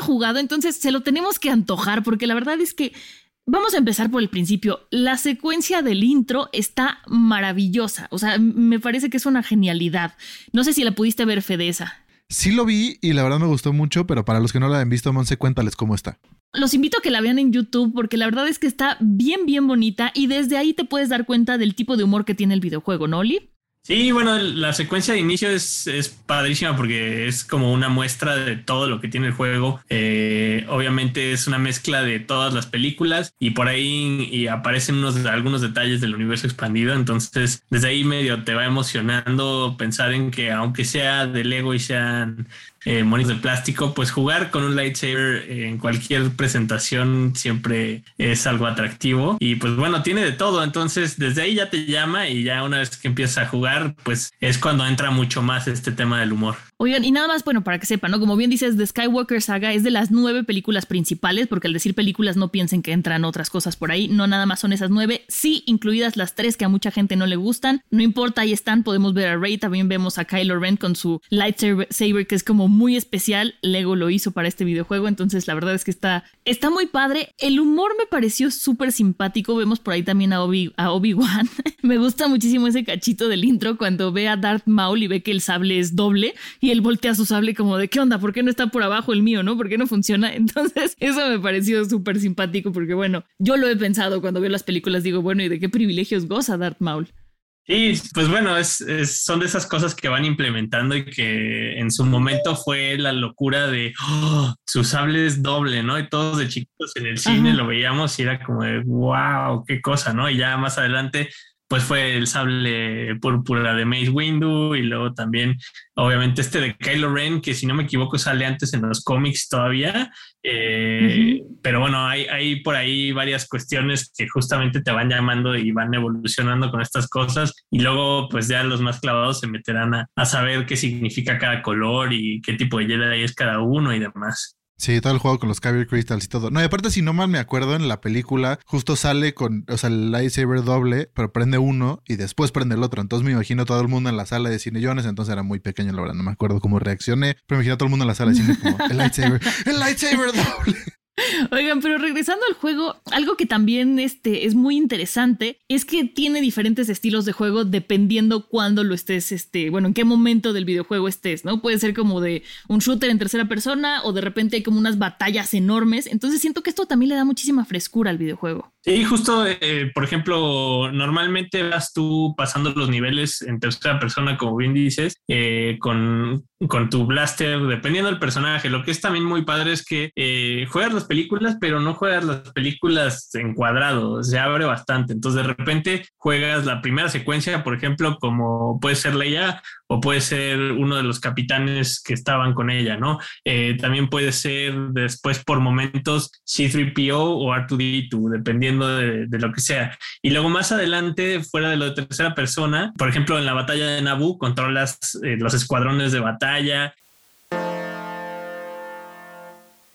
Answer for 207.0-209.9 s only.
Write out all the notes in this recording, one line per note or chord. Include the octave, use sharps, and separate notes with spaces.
F3 A3 D#4